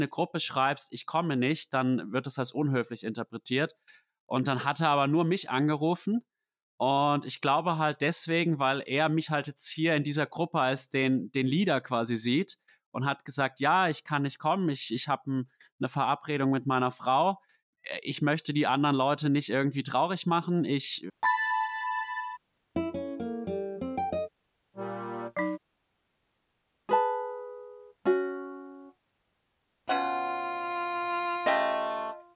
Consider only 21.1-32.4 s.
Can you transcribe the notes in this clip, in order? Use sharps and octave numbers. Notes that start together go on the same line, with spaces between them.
A5 B5 A6
E4
C#4
A#3
G3
C4
G5
D#5
A#2 G3
F#3 D#4
G#4 B4 A5
C#4 F#4
B2 C#4 F4 F#5
C#3 A3 G4 D#5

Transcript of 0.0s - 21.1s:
eine Gruppe schreibst, ich komme nicht, dann wird das als unhöflich interpretiert. Und dann hat er aber nur mich angerufen. Und ich glaube halt deswegen, weil er mich halt jetzt hier in dieser Gruppe als den, den Leader quasi sieht, und hat gesagt, ja, ich kann nicht kommen, ich, ich habe eine Verabredung mit meiner Frau. Ich möchte die anderen Leute nicht irgendwie traurig machen. Ich